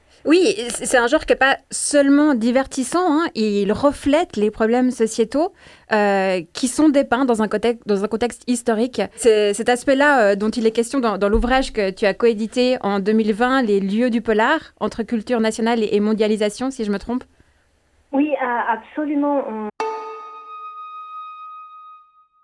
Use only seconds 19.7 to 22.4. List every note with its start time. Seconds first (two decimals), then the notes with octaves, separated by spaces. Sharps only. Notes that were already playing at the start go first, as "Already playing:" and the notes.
19.80 A4 D#6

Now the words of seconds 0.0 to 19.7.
Oui, c'est un genre qui n'est pas seulement divertissant, hein, il reflète les problèmes sociétaux euh, qui sont dépeints dans un contexte, historique. C'est cet aspect-là euh, dont il est question dans, l'ouvrage que tu as coédité en 2020, Les lieux du polar, entre culture nationale et, mondialisation, si je me trompe. Oui, absolument.